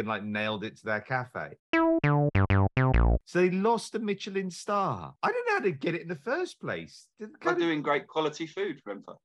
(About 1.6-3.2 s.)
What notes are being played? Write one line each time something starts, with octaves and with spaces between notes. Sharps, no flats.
E4
D3
G2
G2
C3
A#1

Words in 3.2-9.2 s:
So they lost a Michelin star. I don't know how to get it in the first place. Did- They're doing great quality food, remember?